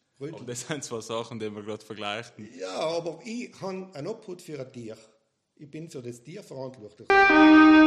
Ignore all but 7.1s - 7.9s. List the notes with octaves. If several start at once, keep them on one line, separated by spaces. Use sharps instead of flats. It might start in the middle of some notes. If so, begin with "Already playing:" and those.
Already playing: G4
D#4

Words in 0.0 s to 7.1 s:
Und das sind zwei Sachen, die wir gerade vergleichen. Ja, aber ich habe einen Obhut für ein Tier. Ich bin für das Tier verantwortlich.